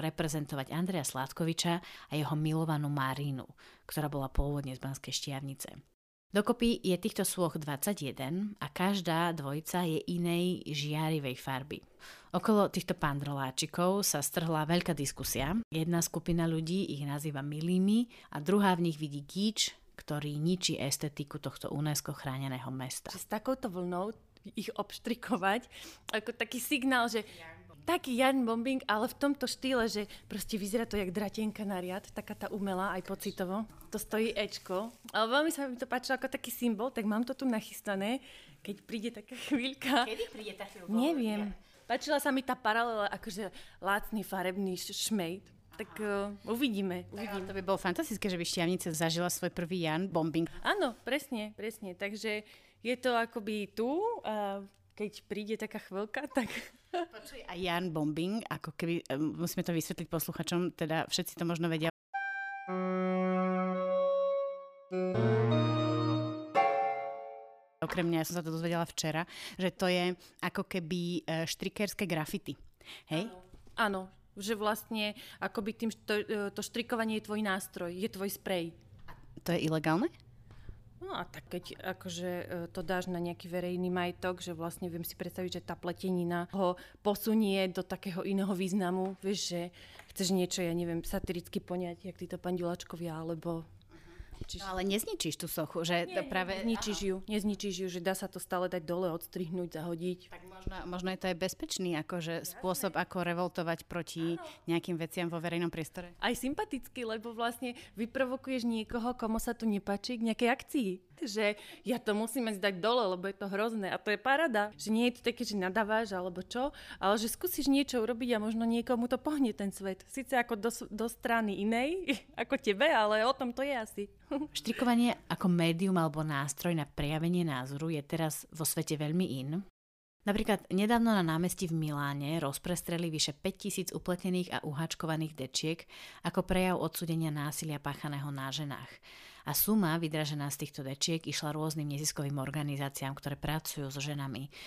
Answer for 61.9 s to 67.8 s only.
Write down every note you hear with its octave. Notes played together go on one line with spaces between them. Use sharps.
G5
F#3
C#5
F#3
A#2 A3
D#4 D#5
A4 C#5 F5 G5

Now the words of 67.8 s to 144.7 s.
okrem mňa, ja som sa to dozvedela včera, že to je ako keby e, štrikerské grafity. Hej? Áno, že vlastne akoby tým, to, e, to štrikovanie je tvoj nástroj, je tvoj sprej. To je ilegálne? No a tak keď akože e, to dáš na nejaký verejný majetok, že vlastne viem si predstaviť, že tá pletenina ho posunie do takého iného významu, vieš, že chceš niečo, ja neviem, satiricky poňať, jak títo pandilačkovia, alebo Čiže... No ale nezničíš tú sochu, že nie, práve... Nezničíš ju, nezničíš ju, že dá sa to stále dať dole, odstrihnúť, zahodiť. Tak možno, možno je to aj bezpečný akože spôsob, ako revoltovať proti nejakým veciam vo verejnom priestore. Aj sympatický, lebo vlastne vyprovokuješ niekoho, komu sa to nepáči, k nejakej akcii že ja to musíme zdať dole, lebo je to hrozné. A to je parada, že nie je to také, že nadávaš alebo čo, ale že skúsiš niečo urobiť a možno niekomu to pohne ten svet. Sice ako do, do strany inej, ako tebe, ale o tom to je asi. Štrikovanie ako médium alebo nástroj na prejavenie názoru je teraz vo svete veľmi in. Napríklad nedávno na námestí v Miláne rozprestreli vyše 5000 upletených a uhačkovaných dečiek ako prejav odsudenia násilia páchaného na ženách. A suma vydražená z týchto dečiek išla rôznym neziskovým organizáciám, ktoré pracujú so ženami,